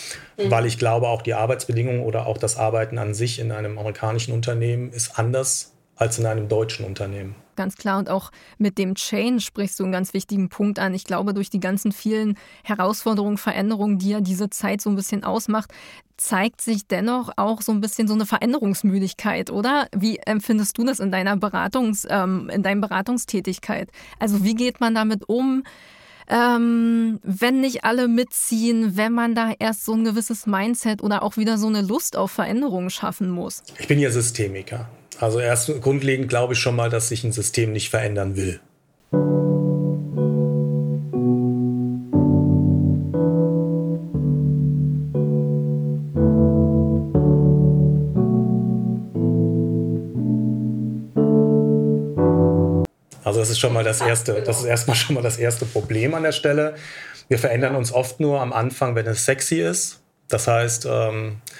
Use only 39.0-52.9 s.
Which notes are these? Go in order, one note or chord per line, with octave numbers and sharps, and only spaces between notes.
D3 F#3 D4 B4
D3 A3 F#4 B4
B2 B3 F#4
F#2 D3 F#3 B3 D4
E3 D4 B4
D2 D3 F#3 B3
D3 A3 F#4 B4
E2 D3 A3 E4 B4
D2 D3 F#3
B2 F#3 A3 F#4
A2 E3 B3 E4 A4
B2 A3 D4
D3 A3 D4 A4
F#2 E3 D4 F#4 B4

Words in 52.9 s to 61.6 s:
Also das ist schon mal das erste, das ist erstmal schon mal das erste Problem an der Stelle. Wir verändern uns oft nur am Anfang, wenn es sexy ist. Das heißt, ähm,